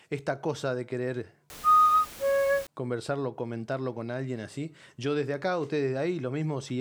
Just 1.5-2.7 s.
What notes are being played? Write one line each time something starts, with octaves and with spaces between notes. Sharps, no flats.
D#6
C#5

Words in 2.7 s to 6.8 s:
conversarlo, comentarlo con alguien así. Yo desde acá, ustedes desde ahí, lo mismo si